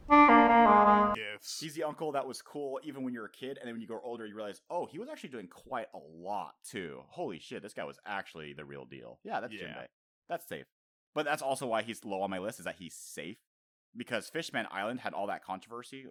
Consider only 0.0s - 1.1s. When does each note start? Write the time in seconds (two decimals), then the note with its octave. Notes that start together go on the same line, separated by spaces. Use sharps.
0.11 D4
0.29 A#3
0.49 A#3
0.66 G#3
0.85 G#3